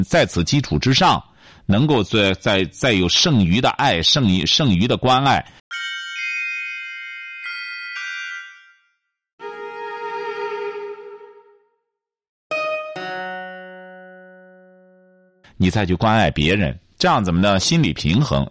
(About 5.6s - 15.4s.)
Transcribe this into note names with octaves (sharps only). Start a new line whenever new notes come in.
F6 G6 A#6 C#7 F#7
C7 C#7 D#7
F6 B6 C7
D6 F#6 G6 D7 F7
G#4 A#4
D#5
F#3